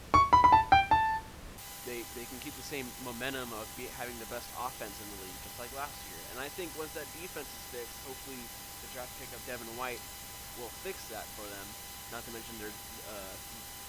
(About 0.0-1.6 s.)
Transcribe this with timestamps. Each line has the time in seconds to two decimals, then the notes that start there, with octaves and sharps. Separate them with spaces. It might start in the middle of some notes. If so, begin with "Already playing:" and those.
0.14 C#6
0.33 B5
0.44 B5
0.52 A5
0.72 G5
0.91 A5